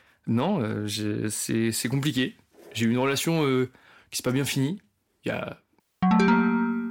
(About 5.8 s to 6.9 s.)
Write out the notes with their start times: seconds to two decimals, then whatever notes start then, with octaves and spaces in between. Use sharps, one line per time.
6.02 F#3
6.11 A3
6.20 G4
6.28 A#3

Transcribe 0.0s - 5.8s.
non, euh, c'est compliqué. J'ai eu une relation euh, qui s'est pas bien finie, il y a